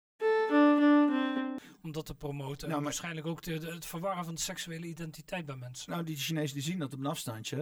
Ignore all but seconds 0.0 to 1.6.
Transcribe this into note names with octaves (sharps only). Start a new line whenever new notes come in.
A4
D4
D4
C4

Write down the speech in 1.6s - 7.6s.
Om dat te promoten. Nou, en waarschijnlijk ook de, de- het verwarren van de seksuele identiteit bij mensen. Nou, die Chinezen die zien dat op een afstandje.